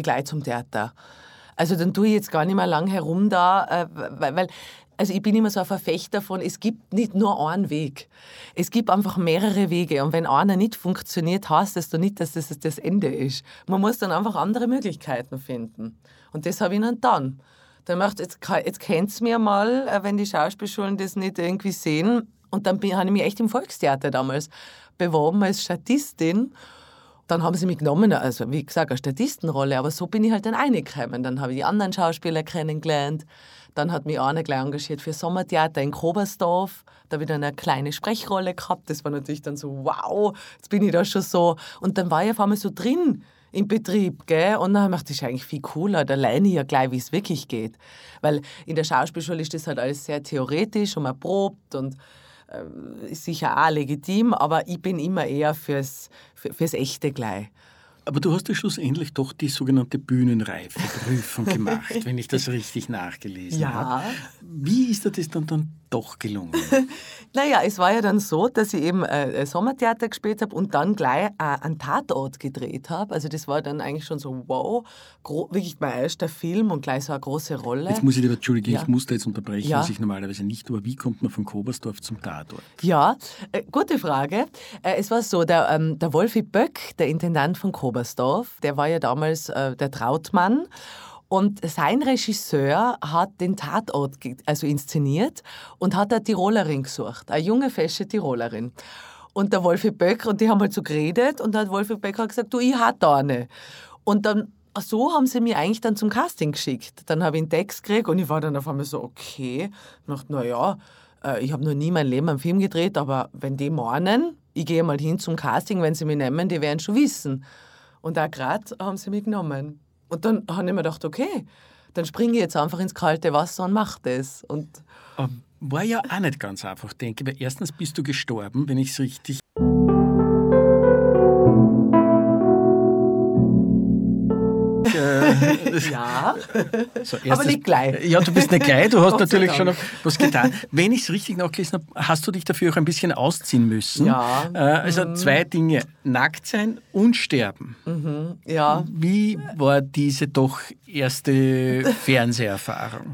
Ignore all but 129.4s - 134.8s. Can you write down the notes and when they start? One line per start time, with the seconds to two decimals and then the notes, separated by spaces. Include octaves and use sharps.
129.57 D2 D3 F#3 B3 A4
129.88 G4
130.19 A4
130.52 C5
130.83 B4
131.15 F#4
131.46 B2 A3 C4 E4
131.93 E4
132.41 F#4
133.35 C2 B2 F#3 A3 C4
134.30 A4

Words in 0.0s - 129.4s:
ich gleich zum Theater. Also dann tue ich jetzt gar nicht mehr lang herum da, äh, weil, also ich bin immer so ein Verfechter von, es gibt nicht nur einen Weg. Es gibt einfach mehrere Wege. Und wenn einer nicht funktioniert, heißt das doch nicht, dass das das Ende ist. Man muss dann einfach andere Möglichkeiten finden. Und das habe ich dann dann. Dann macht jetzt, jetzt kennt es mir mal, äh, wenn die Schauspielschulen das nicht irgendwie sehen. Und dann habe ich mich echt im Volkstheater damals beworben als Statistin. Dann haben sie mich genommen, also wie gesagt, eine Statistenrolle, aber so bin ich halt dann reingekommen. Dann habe ich die anderen Schauspieler kennengelernt. Dann hat mich einer gleich engagiert für Sommertheater in Kobersdorf. Da habe ich dann eine kleine Sprechrolle gehabt. Das war natürlich dann so, wow, jetzt bin ich da schon so. Und dann war ich auf einmal so drin im Betrieb, gell? Und dann habe ich eigentlich viel cooler, da lerne ich ja gleich, wie es wirklich geht. Weil in der Schauspielschule ist das halt alles sehr theoretisch und man probt und äh, ist sicher auch legitim, aber ich bin immer eher fürs, für, fürs Echte gleich. Aber du hast ja schlussendlich doch die sogenannte Bühnenreifeprüfung gemacht, wenn ich das richtig nachgelesen ja. habe. Wie ist dir das dann, dann doch gelungen? naja, es war ja dann so, dass ich eben äh, Sommertheater gespielt habe und dann gleich äh, einen Tatort gedreht habe. Also das war dann eigentlich schon so, wow, wirklich mein erster Film und gleich so eine große Rolle. Jetzt muss ich dir, Entschuldige, ja. ich muss da jetzt unterbrechen, ja. was ich normalerweise nicht, aber wie kommt man von Kobersdorf zum Tatort? Ja, äh, gute Frage. Äh, es war so, der, ähm, der Wolfi Böck, der Intendant von Kobersdorf, der war ja damals äh, der Trautmann und sein Regisseur hat den Tatort also inszeniert und hat eine Tirolerin gesucht, eine junge, fesche Tirolerin. Und der Wolfi Böck, und die haben halt so geredet, und der Wolfi Böck hat gesagt, du, ich hatte da eine. Und dann, so haben sie mich eigentlich dann zum Casting geschickt. Dann habe ich einen Text gekriegt und ich war dann auf einmal so, okay. Ich dachte, naja, äh, ich habe noch nie mein Leben einen Film gedreht, aber wenn die meinen, ich gehe mal hin zum Casting, wenn sie mich nehmen, die werden schon wissen. Und da gerade haben sie mich genommen. Und dann habe ich mir gedacht, okay, dann springe ich jetzt einfach ins kalte Wasser und mache das. Und um war ja auch nicht ganz einfach, denke ich. Weil erstens bist du gestorben, wenn ich es richtig.